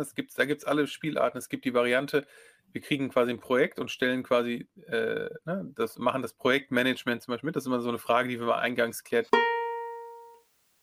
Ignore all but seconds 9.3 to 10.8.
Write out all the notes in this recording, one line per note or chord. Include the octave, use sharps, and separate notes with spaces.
A#4